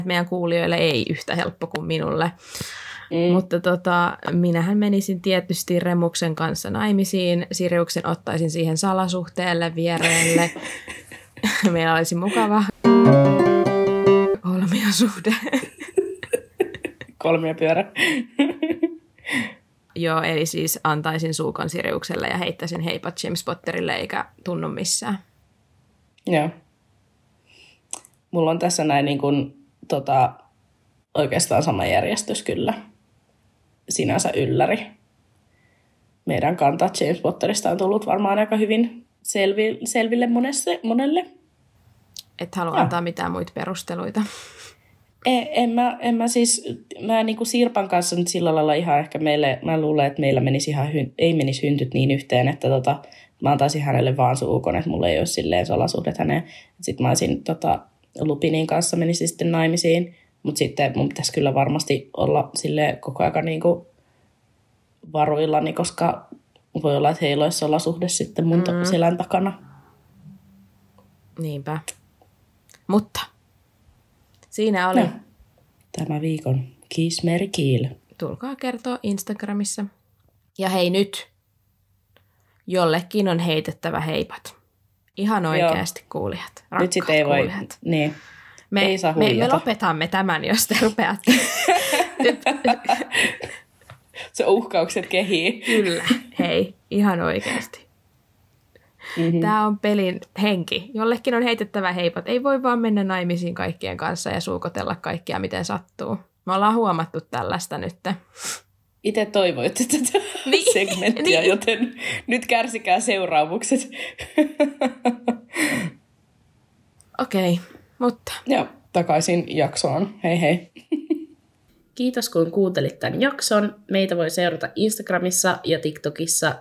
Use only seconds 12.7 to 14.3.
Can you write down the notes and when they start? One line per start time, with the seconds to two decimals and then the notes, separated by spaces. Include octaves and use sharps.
12.84 G3 A#3
13.05 C#3 D#4
13.12 C#4
13.25 G3
13.39 F4
13.46 G3
13.65 G3 G4
13.87 G3
14.06 G3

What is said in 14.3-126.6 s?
kolmiosuhde. Kolmia pyörä. Joo, eli siis antaisin suukon Siriukselle ja heittäisin heipat James Potterille eikä tunnu missään. Joo. Mulla on tässä näin niin kuin, tota, oikeastaan sama järjestys kyllä. Sinänsä ylläri. Meidän kanta James Potterista on tullut varmaan aika hyvin selvi, selville monesse, monelle. Et halua Joo. antaa mitään muita perusteluita. En, en, mä, en mä siis, mä niinku Sirpan kanssa nyt sillä lailla ihan ehkä meille, mä luulen, että meillä menisi ihan, hy, ei menisi hyntyt niin yhteen, että tota, mä antaisin hänelle vaan suukon, että mulla ei ole silleen salasuhdet häneen. Sitten mä olisin tota, Lupinin kanssa menisi sitten naimisiin, mutta sitten mun pitäisi kyllä varmasti olla sille koko ajan niinku varuillani, koska voi olla, että heillä olisi salasuhde sitten mun mm. selän takana. Niinpä. Mutta siinä oli. No. Tämä viikon Kiss Mary Kill. Tulkaa kertoa Instagramissa. Ja hei nyt, jollekin on heitettävä heipat. Ihan oikeasti kuulijat. Nyt sitten ei voi, kuulijat. niin. Me, ei saa me, me lopetamme tämän, jos te rupeatte. Se uhkaukset kehii. kyllä, hei, ihan oikeasti. Mm-hmm. Tämä on pelin henki. Jollekin on heitettävä heipat. Ei voi vaan mennä naimisiin kaikkien kanssa ja suukotella kaikkia, miten sattuu. Me ollaan huomattu tällaista nyt. Itse toivoitte tätä Niin. segmenttiä, Niin. joten nyt kärsikää seuraamukset. Okei, okay, mutta ja takaisin jaksoon. Hei hei. Kiitos kun kuuntelit tämän jakson. Meitä voi seurata Instagramissa ja TikTokissa